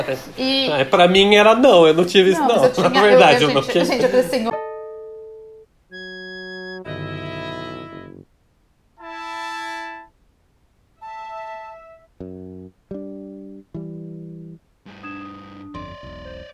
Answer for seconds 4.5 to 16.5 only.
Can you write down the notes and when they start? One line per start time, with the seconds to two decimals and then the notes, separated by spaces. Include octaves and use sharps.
4.51 A4 D#5
5.92 F#3 G#6
6.85 B1 G2 D3 D#3 E4 D#5
7.91 F#1
9.00 E4 A5
11.01 E5 A5
12.20 F#2
12.91 G3 D4
13.74 E3 G3
14.86 G2 G#4
15.03 D4 D#6 G#6 E7
15.21 D#6
15.75 G1 F2 C#5 D5 C6
16.03 E1 B1
16.25 C5